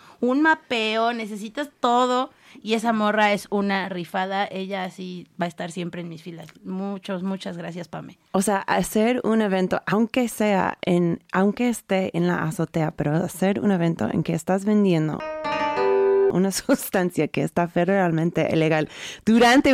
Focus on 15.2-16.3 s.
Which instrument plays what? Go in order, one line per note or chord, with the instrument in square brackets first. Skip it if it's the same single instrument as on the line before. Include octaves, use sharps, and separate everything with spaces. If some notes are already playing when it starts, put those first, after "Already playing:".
Already playing: [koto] D#4
D4
D#4
D4
[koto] B3 [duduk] G4